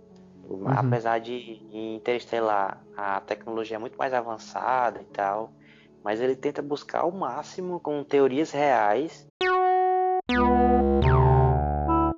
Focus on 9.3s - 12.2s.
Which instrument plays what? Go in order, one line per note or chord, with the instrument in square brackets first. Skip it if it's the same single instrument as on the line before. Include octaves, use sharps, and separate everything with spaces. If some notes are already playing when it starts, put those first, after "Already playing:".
[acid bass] F#4
[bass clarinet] C#2 [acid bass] B3
[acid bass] D2 [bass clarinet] C3
[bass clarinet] E4